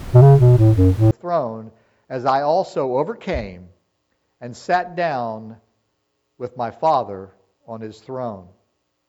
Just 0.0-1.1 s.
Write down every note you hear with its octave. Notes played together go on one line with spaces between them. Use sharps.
B2
C#3
B2
A2
F#2
A2